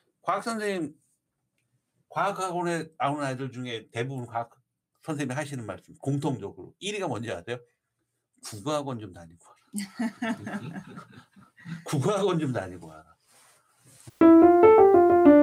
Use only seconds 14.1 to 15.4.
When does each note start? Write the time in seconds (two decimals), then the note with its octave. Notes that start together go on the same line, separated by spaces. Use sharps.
14.21 E4
14.42 F4
14.63 A4
14.78 G4
14.94 F4
15.10 F4
15.25 D4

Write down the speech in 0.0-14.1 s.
과학 선생님 과학학원에 나오는 아이들 중에 대부분 과학 선생님이 하시는 말씀 공통적으로 1위가 뭔지 아세요? 국어학원 좀 다니고 와라. 국어학원 좀 다니고 와라.